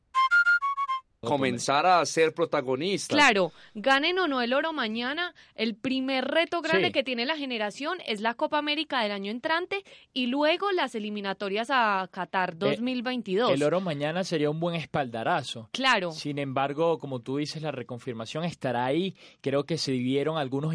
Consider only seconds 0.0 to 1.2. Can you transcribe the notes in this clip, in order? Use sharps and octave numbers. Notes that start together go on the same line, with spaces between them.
C6
F6
F6
C#6
C#6
C6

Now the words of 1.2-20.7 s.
comenzar a ser protagonistas. Claro, ganen o no el oro mañana, el primer reto grande Sí. que tiene la generación es la Copa América del año entrante y luego las eliminatorias a Qatar 2022. El oro mañana sería un buen espaldarazo. Claro. Sin embargo, como tú dices, la reconfirmación ahí. Creo que se vieron algunos